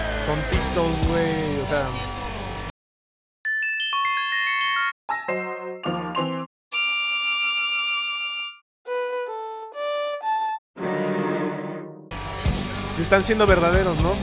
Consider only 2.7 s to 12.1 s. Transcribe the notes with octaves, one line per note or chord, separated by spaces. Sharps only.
A6
E7
G7
C#6
C7
G#6
A#6
C#7
G7
F6
G#5 A5 E6 A#6
F#3 C5 D#5 C7 E7
D#2 F3 F4 D6 F7
E3 C4 C6 F7
D6 F6
B4
A4
D5
A5
D3 D#3 F#3 G3 D#4 F4